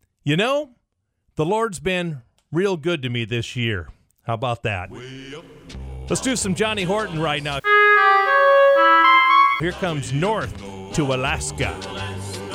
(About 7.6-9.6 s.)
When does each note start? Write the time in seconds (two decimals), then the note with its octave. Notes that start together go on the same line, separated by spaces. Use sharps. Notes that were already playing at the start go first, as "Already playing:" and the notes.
7.65 G#4
7.97 G4
8.27 C#5
8.77 E4
9.04 C6
9.30 C#6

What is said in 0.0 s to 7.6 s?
You know, the Lord's been real good to me this year. How about that? Let's do some Johnny Horton right now.